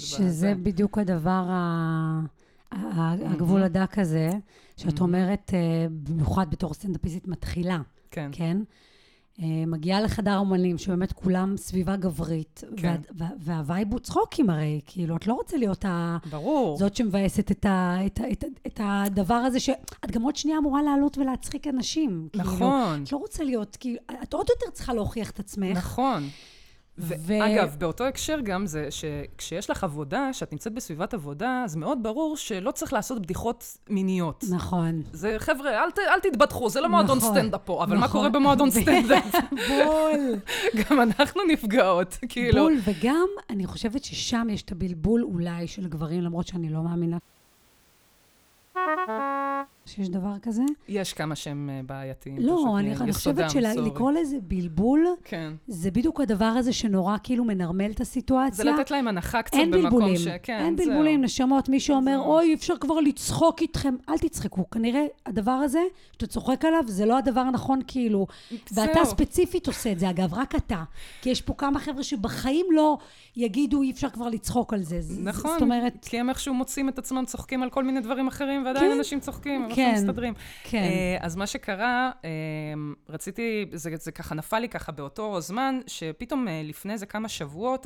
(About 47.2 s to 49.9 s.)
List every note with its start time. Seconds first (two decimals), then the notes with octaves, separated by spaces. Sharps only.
48.76 F#4
48.86 D#4
48.97 F#4
49.07 A3
49.18 C#4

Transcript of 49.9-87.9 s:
שיש דבר כזה. יש כמה שהם אה, בעייתיים. לא, אני, מ- אני חושבת. שלקרוא לזה בלבול, כן. זה בדיוק הדבר הזה שנורא כאילו מנרמל את הסיטואציה. זה לתת להם הנחה קצת במקום בלבולים, ש... כן, אין זהו. בלבולים, נשמות. מי שאומר, זהו. אוי, אפשר כבר לצחוק איתכם, אל תצחקו. כנראה הדבר הזה, שאתה צוחק עליו, זה לא הדבר הנכון, כאילו. ואתה זהו. ספציפית עושה את זה, אגב, רק אתה. כי יש פה כמה חבר'ה שבחיים לא יגידו, אי אפשר כבר לצחוק על זה. נכון, זאת אומרת, כי הם איכשהו מוצאים את עצמם צוחקים על כל מיני דברים אחרים, ועדיין כן, אנשים צוחקים, הם כן, מסתדרים. כן. אה, אז מה שקרה, אה, רציתי, זה, זה ככה נפל לי ככה באותו זמן, שפתאום אה, לפני איזה כמה שבועות,